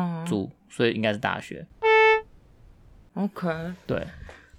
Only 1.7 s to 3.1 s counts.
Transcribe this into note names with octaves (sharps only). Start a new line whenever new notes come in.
A4